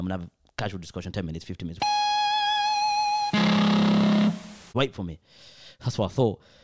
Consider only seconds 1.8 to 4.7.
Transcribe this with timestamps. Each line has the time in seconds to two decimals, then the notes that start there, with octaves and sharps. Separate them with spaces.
1.82 G#5
3.34 F3 G#3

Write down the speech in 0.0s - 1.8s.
I'm going to have casual discussion, 10 minutes, 15 minutes.